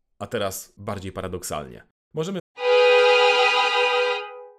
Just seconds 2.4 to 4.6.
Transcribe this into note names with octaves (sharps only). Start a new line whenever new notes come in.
G#4 B4 G5 B5 D#6 F6